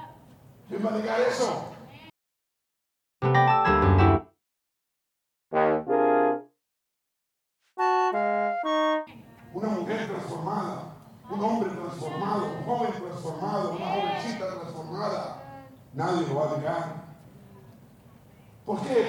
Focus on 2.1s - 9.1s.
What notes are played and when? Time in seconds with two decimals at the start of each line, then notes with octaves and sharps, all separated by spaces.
3.22 C3 A3 B3
3.34 D5 G5 B5 A#6
3.47 A5 E6
3.64 D2 G3 A#3 B5 E6 G#6
3.82 F#2
3.98 E4 F#4 G4 E5
5.53 D#2
5.88 C3 D4 F4 G#4 A#4
7.78 F#4 A5
8.13 G#3 F5
8.64 D#4 C#6